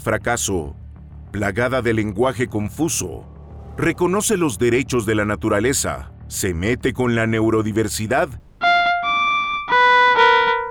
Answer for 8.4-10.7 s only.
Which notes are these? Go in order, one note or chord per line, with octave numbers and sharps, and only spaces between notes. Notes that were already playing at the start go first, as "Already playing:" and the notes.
F5
D6
B4
A#4 B4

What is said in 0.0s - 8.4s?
fracaso, plagada de lenguaje confuso. Reconoce los derechos de la naturaleza, se mete con la neurodiversidad